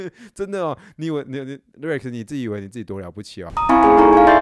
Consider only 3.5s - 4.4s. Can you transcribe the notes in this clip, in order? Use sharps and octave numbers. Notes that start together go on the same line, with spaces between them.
A#5 D#6
C4 E4 F5 G#5 B5 C#6
A3 C#4 G#4 G#5
D#4 E4 A4 A#5 C#6
F5 G#5
D5 E5 C6 G6 A6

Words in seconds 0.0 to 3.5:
真的哦！你以为你你 Rex，你自己以为你自己多了不起啊？